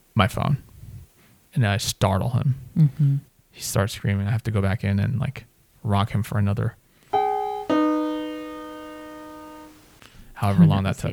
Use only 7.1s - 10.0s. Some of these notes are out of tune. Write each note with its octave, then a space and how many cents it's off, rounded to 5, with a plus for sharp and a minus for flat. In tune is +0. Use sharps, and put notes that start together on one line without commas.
G#4 +0 G5 -40
D#4 -25 B4 +0